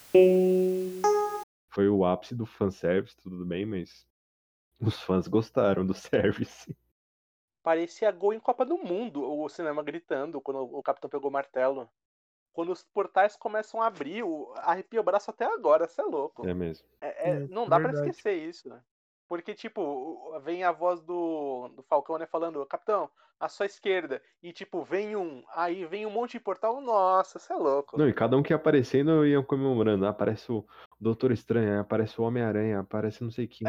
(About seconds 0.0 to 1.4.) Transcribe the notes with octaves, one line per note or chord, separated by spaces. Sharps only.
F#3
G#4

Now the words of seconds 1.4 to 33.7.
foi o ápice do fanservice, tudo bem, mas os fãs gostaram do service. Parecia gol em Copa do Mundo, o cinema gritando quando o capitão pegou o martelo. Quando os portais começam a abrir, o- arrepia o braço até agora, você é louco. É mesmo. É- é- É, não dá pra verdade. esquecer isso. né? Porque, tipo, vem a voz do, do Falcão, né, falando, capitão, à sua esquerda. E, tipo, vem um, aí vem um monte de portal, nossa, você é louco. Não, e cada um que ia aparecendo iam comemorando. Ah, aparece o Doutor Estranho, aparece o Homem-Aranha, aparece não sei quem.